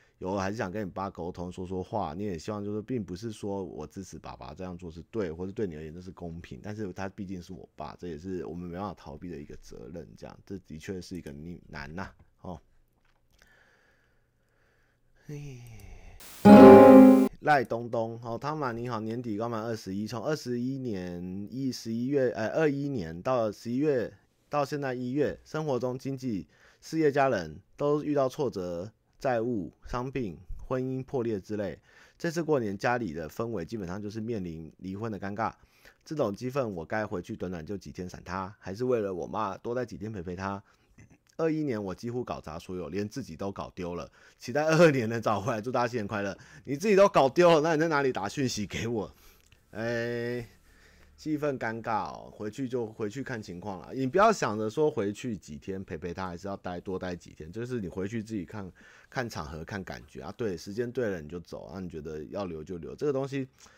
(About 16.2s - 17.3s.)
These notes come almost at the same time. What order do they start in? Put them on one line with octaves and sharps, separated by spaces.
G#3 C#4 A#3 C4 G4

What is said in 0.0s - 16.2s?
有还是想跟你爸沟通说说话，你也希望就是并不是说我支持爸爸这样做是对，或者对你而言这是公平，但是他毕竟是我爸，这也是我们没办法逃避的一个责任。这样，这的确是一个难呐，哦，哎。